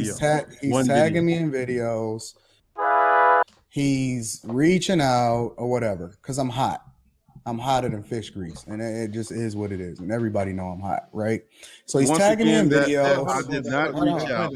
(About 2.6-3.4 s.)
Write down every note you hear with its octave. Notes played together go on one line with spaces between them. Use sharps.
E4 G#4 B4 D5 F5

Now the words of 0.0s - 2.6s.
he's, tag- he's One tagging video. me in videos.